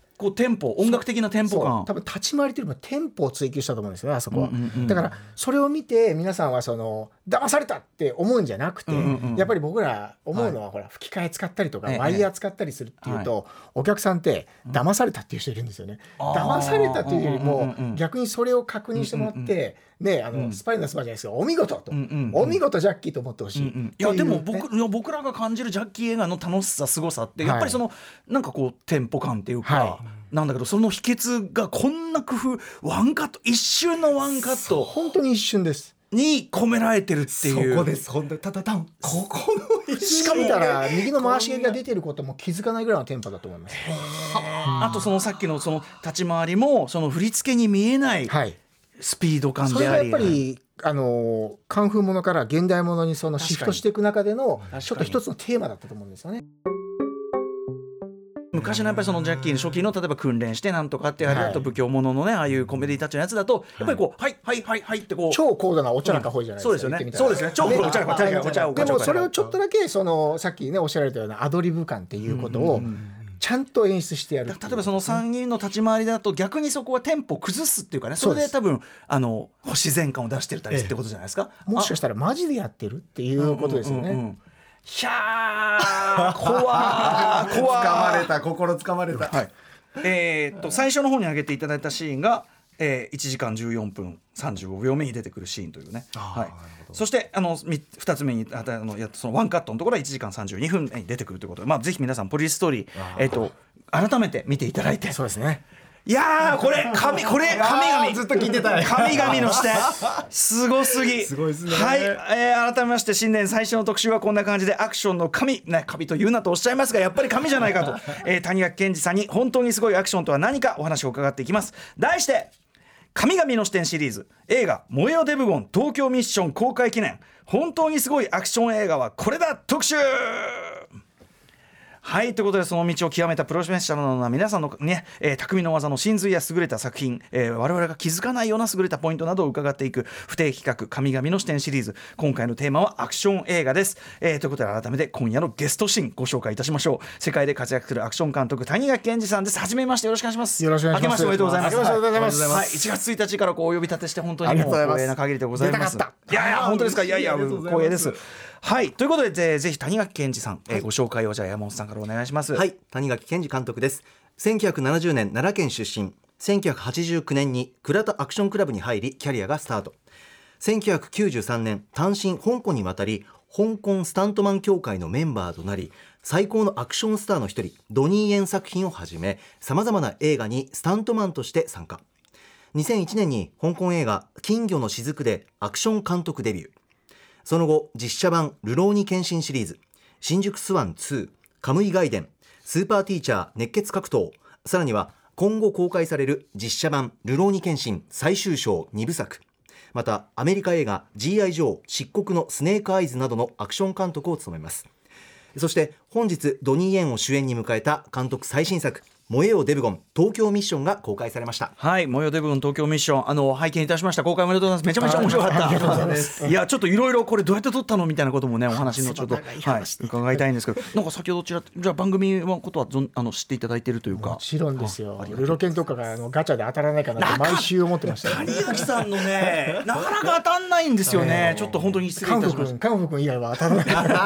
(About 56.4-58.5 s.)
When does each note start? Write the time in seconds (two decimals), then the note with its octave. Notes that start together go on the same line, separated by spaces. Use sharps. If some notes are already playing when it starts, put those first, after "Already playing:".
Already playing: D3
56.66 F#3 G4
57.00 C#4 G#4
57.33 C4 G4
57.68 C3
58.02 G3
58.36 D4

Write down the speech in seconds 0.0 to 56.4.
こうテンポ音楽的なテンポ感。多分立ち回りというよりもテンポを追求したと思うんですよねあそこは、うんうんうんだからそれを見て皆さんはその騙されたって思うんじゃなくて、んうんうんやっぱり僕ら思うのは、ほら吹き替え使ったりとか、ええワイヤー使ったりするっていうと、お客さんって騙されたっていう人いるんですよね、騙されたというよりも、うんうんうんうん逆にそれを確認してもらって、ねあの、スパイのスパじゃないですけどお見事と、んうんうん。お見事ジャッキーと思ってほしい、うんうん。いやでも僕僕らが感じるジャッキー映画の楽しさすごさってやっぱりその、なんかこうテンポ感っていうか、はなんだけどその秘訣がこんな工夫ワンカット一瞬のワンカット本当に一瞬です。に込められてるってそいう。こです本当に。タタタンここの一しかも見たら右の回し蹴りが出てることも気づかないぐらいのテンポだと思います。あとそのさっきのその立ち回りもその振り付けに見えないはいスピード感であり、それがやっぱり、あのカンフーものから現代ものにそのシフトしていく中でのちょっと一つのテーマだったと思うんですよね。